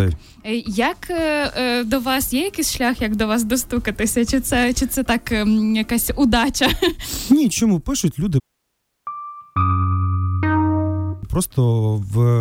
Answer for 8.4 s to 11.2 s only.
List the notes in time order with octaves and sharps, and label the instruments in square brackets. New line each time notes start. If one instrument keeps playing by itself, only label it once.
[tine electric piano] D6
F#2 D6 D#6
[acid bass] D#4